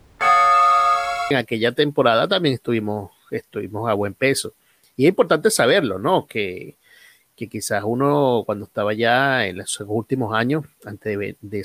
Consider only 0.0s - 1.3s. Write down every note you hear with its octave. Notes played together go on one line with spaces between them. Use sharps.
A4 C#5 F5 F#5 C#6 D#6 E6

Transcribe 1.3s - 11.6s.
en aquella temporada también estuvimos, estuvimos a buen peso. Y es importante saberlo, ¿no? Que, que quizás uno cuando estaba ya en los últimos años, antes de,